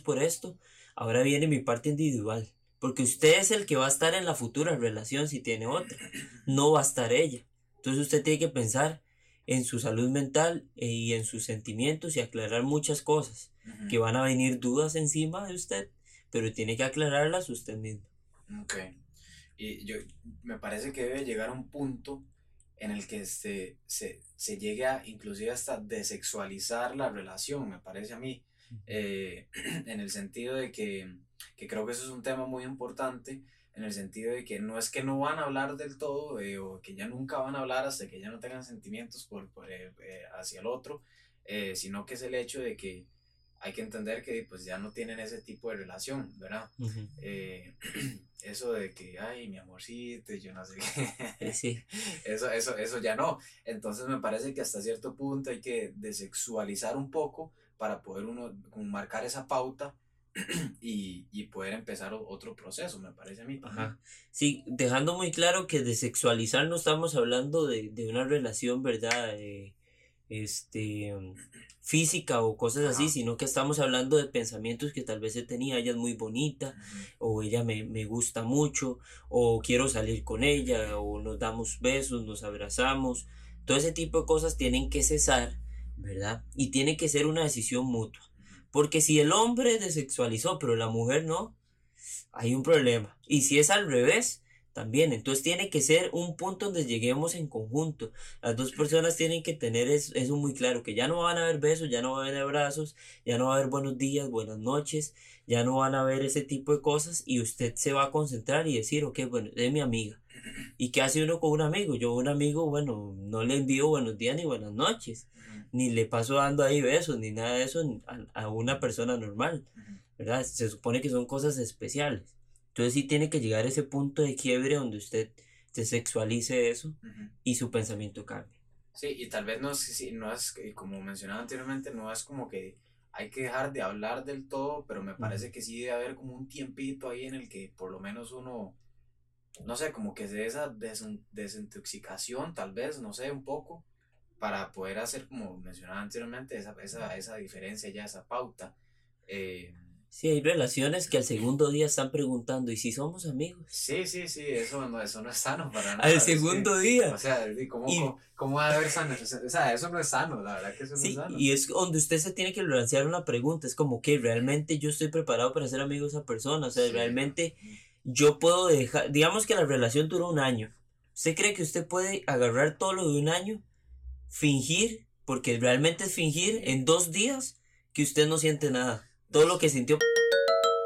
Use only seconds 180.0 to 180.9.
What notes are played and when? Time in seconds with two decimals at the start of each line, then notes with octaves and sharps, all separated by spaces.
180.01 A#4 A#6
180.16 A#4 A#6
180.32 C#5 F#6
180.48 E5 E6
180.64 A#4 E6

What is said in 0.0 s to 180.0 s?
por esto, ahora viene mi parte individual porque usted es el que va a estar en la futura relación si tiene otra. No va a estar ella. Entonces usted tiene que pensar en su salud mental eh, y en sus sentimientos y aclarar muchas cosas. Que van a venir dudas encima de usted, pero tiene que aclararlas usted mismo. Ok. Y yo, me parece que debe llegar a un punto en el que se, se, se llegue a inclusive hasta desexualizar la relación, me parece a mí, eh, en el sentido de que que creo que eso es un tema muy importante en el sentido de que no es que no van a hablar del todo eh, o que ya nunca van a hablar hasta que ya no tengan sentimientos por, eh, eh, hacia el otro, sino que es el hecho de que hay que entender que pues ya no tienen ese tipo de relación, ¿verdad? eso de que, ay, mi amorcito, yo no sé qué. Sí. Eso, eso, eso ya no. Entonces me parece que hasta cierto punto hay que desexualizar un poco para poder uno marcar esa pauta y, y, poder empezar otro proceso, me parece a mí. Ajá. Sí, dejando muy claro que de sexualizar no estamos hablando de, de una relación, ¿verdad? Este, física o cosas así, sino que estamos hablando de pensamientos que tal vez se tenía, ella es muy bonita, o ella me, me gusta mucho, o quiero salir con ella, o nos damos besos, nos abrazamos. Todo ese tipo de cosas tienen que cesar, ¿verdad? Y tiene que ser una decisión mutua. Porque si el hombre desexualizó, pero la mujer no, hay un problema. Y si es al revés, también. Entonces tiene que ser un punto donde lleguemos en conjunto. Las dos personas tienen que tener eso, muy claro, que ya no van a haber besos, ya no van a haber abrazos, ya no va a haber buenos días, buenas noches, ya no van a haber ese tipo de cosas y usted se va a concentrar y decir, ok, bueno, es mi amiga. ¿Y qué hace uno con un amigo? Yo un amigo, bueno, no le envío buenos días ni buenas noches, ni le paso dando ahí besos, ni nada de eso a, a una persona normal, ¿verdad? Se supone que son cosas especiales. Entonces sí tiene que llegar a ese punto de quiebre donde usted se sexualice eso y su pensamiento cambie. Sí, y tal vez no es, no es, como mencionaba anteriormente, no es como que hay que dejar de hablar del todo, pero me parece que sí debe haber como un tiempito ahí en el que por lo menos uno, no sé, como que se esa desintoxicación, tal vez, no sé, un poco, para poder hacer, como mencionaba anteriormente, esa, esa, esa diferencia ya, esa pauta. Eh, Sí, hay relaciones que al segundo día están preguntando, ¿y si somos amigos? Sí, sí, sí, eso no, eso no es sano para nada. Al segundo día. O sea, ¿cómo, ¿cómo, va a haber sano? O sea, eso no es sano, la verdad que eso no es sano. Y es donde usted se tiene que lanzar una pregunta, es como que realmente yo estoy preparado para ser amigo de esa persona, o sea, realmente yo puedo dejar, digamos que la relación duró un año. ¿Usted cree que usted puede agarrar todo lo de un año, fingir, porque realmente es fingir en dos días que usted no siente nada? Todo lo que sintió